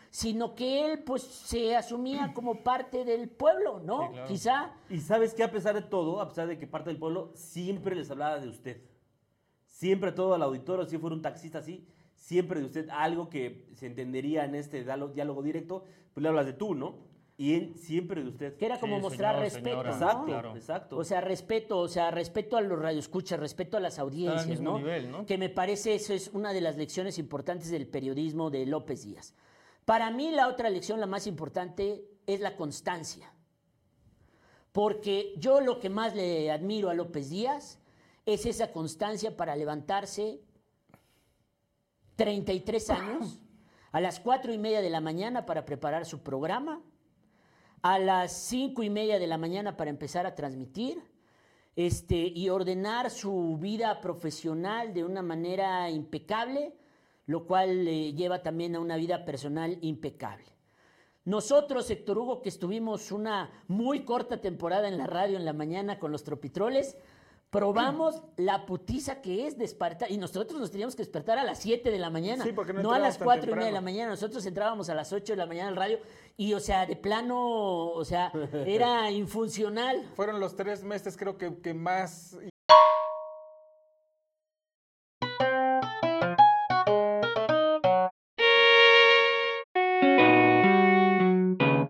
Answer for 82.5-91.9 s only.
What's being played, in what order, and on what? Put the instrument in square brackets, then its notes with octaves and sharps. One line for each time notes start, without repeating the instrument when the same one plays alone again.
[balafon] D#5 A#5 B5 C#6
[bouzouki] B4
C4
A4
E4
F3
G#5
F#4
G#3
A#4
A3
D#4
F#3
[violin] A#4 C#5
[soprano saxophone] F#4
[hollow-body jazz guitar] C#4
A#2 D#4 B4
G3
F#3
D#2 C#3 B4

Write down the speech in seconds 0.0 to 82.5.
sino que él pues se asumía como parte del pueblo, ¿no? Sí, claro. Quizá. Y sabes que a pesar de todo, a pesar de que parte del pueblo, siempre les hablaba de usted. Siempre todo al auditorio, si fuera un taxista así, siempre de usted, algo que se entendería en este diálogo, directo, pues le hablas de tú, ¿no? Y él siempre de usted. Que era como Sí, mostrar señor, respeto, señora, ¿no? Exacto, claro. exacto. O sea, respeto, o sea, respeto a los radioescuchas, respeto a las audiencias, ¿no? nivel, ¿no? Que me parece eso es una de las lecciones importantes del periodismo de López Díaz. Para mí la otra lección, la más importante, es la constancia. Porque yo lo que más le admiro a López Díaz es esa constancia para levantarse 33 años a las 4 y media de la mañana para preparar su programa, a las cinco y media de la mañana para empezar a transmitir este, y ordenar su vida profesional de una manera impecable, lo cual le lleva también a una vida personal impecable. Nosotros, Héctor Hugo, que estuvimos una muy corta temporada en la radio en la mañana con los tropitroles, probamos la putiza que es despertar. Y nosotros nos teníamos que despertar a las 7 de la mañana, Sí, porque no no a las entrábamos tan 4 y media de la mañana. Nosotros entrábamos a las 8 de la mañana al radio y, o sea, de plano, o sea, era infuncional. Fueron los tres meses creo que, que más,